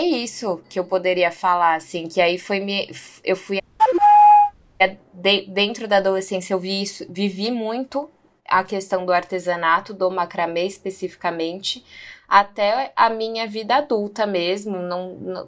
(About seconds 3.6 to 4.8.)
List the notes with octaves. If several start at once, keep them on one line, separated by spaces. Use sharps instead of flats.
A5
C5
F4
G#5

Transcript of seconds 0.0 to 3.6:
isso que eu poderia falar, assim, que aí foi me. Eu fui